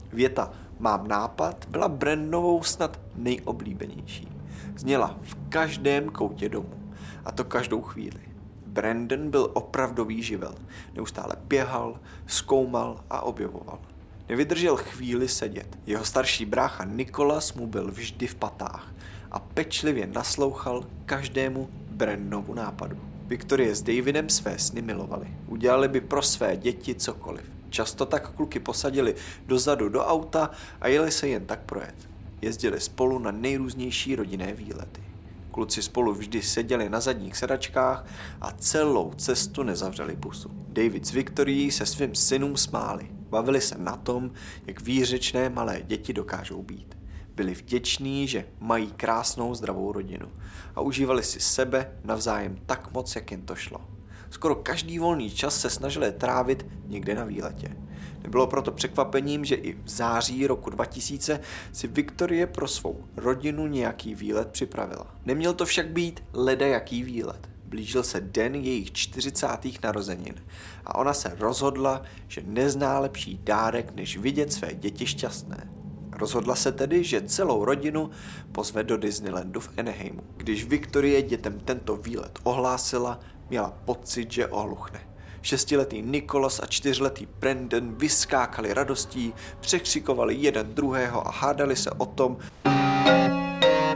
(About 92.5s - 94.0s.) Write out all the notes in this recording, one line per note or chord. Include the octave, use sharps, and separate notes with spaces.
C2 C#3 G4
F3 C#4 C5 D#5
D#4 A#4 C5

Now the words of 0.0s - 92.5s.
Věta mám nápad byla Brandnovou snad nejoblíbenější. Zněla v každém koutě domu, a to každou chvíli. Brandon byl opravdový živel. Neustále běhal, zkoumal a objevoval. Nevydržel chvíli sedět. Jeho starší brácha Nikolas mu byl vždy v patách a pečlivě naslouchal každému Brennovu nápadu. Viktorie s Davidem své sny milovali. Udělali by pro své děti cokoliv. Často tak kluky posadili dozadu do auta a jeli se jen tak projet. Jezdili spolu na nejrůznější rodinné výlety. Kluci spolu vždy seděli na zadních sedačkách a celou cestu nezavřeli pusu. David s Viktorií se svým synům smáli. Bavili se na tom, jak výřečné malé děti dokážou být. Byli vděční, že mají krásnou zdravou rodinu a užívali si sebe navzájem tak moc, jak jen to šlo. Skoro každý volný čas se snažili trávit někde na výletě. Nebylo proto překvapením, že i v září roku 2000 si Viktorie pro svou rodinu nějaký výlet připravila. Neměl to však být ledajaký výlet. Blížil se den jejich 40. narozenin a ona se rozhodla, že nezná lepší dárek, než vidět své děti šťastné. Rozhodla se tedy, že celou rodinu pozve do Disneylandu v Anaheimu. Když Viktorie dětem tento výlet ohlásila, měla pocit, že ohluchne. Šestiletý Nikolas a čtyřletý Brandon vyskákali radostí, překřikovali jeden druhého a hádali se o tom,